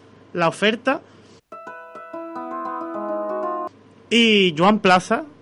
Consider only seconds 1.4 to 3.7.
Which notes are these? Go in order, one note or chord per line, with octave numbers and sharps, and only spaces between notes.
E5
B4
E5
E4
B3
C5
B3
E4
G#3
D#4
F#4
F4